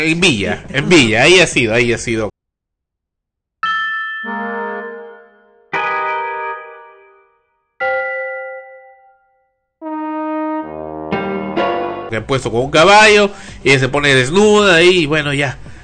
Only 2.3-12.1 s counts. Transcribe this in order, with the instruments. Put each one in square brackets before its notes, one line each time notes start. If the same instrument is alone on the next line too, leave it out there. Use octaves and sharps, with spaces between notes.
[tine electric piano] E6 [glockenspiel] A6 G7
[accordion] G#3 A#3
[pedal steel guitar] G4 A#4 B4 D#5 G#5
[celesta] C5 G5 F6 B6
[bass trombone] D#4
D#2
[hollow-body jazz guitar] G3
[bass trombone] G1 [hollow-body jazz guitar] F4 B4 C#5